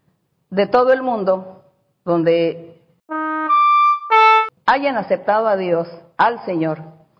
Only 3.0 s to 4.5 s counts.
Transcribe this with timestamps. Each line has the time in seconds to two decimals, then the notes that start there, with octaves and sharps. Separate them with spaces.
3.11 D#4
3.48 D6
4.11 A4